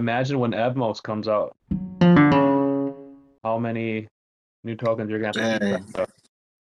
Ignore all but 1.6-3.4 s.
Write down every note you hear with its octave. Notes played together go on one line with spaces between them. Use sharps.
F#3
F3
D3
C#3